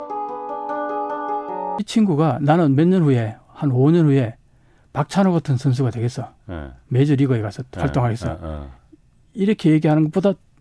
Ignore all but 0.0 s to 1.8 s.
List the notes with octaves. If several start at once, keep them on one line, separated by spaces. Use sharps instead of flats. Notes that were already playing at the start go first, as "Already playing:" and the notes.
Already playing: B3 D4
G#4
B3
D4
D4
G#4
D4
G#4
F#3